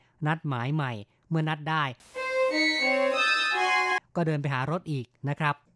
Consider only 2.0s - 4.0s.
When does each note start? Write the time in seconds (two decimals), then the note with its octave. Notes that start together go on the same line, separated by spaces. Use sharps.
2.16 C5
2.52 D#4 B6 C#7
2.82 C4 C#5
3.14 D#6 E6 G6 A6
3.53 F#4 G#5 C6